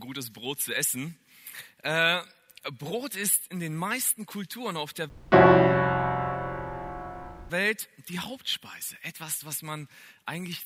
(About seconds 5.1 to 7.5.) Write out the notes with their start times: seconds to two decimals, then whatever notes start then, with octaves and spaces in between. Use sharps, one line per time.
5.32 C2 F2 C#4 E4 F#4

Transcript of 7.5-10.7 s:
Welt die Hauptspeise. Etwas, was man eigentlich